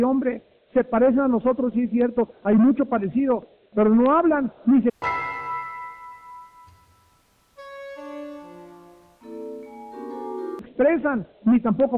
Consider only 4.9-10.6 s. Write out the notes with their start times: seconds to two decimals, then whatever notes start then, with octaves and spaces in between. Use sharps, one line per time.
5.02 B5 E6 B6 C7
7.57 C#5
7.97 D4
8.43 F3
9.21 A#3 C4 E4 A4 D5
9.63 A#3 G#5
9.92 B3 C#4 D4 F#4 G4 A#4
10.08 F#4 A4 C5 G#5 A#5 D6
10.38 E4 F4 G4 A#4 C5 D6